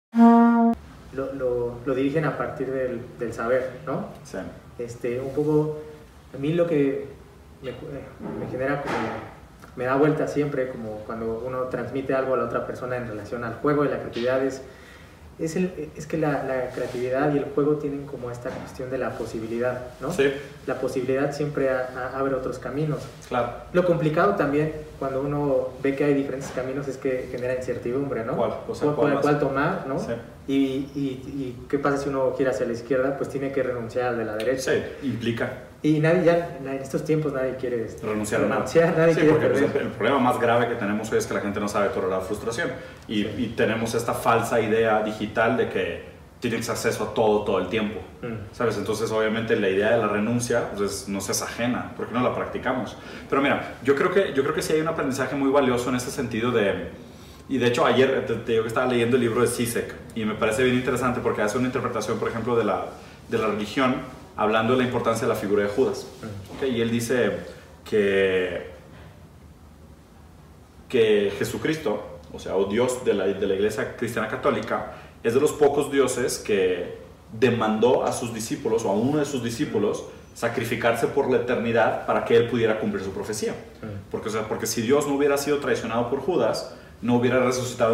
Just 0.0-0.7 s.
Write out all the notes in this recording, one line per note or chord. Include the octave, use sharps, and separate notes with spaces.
A#3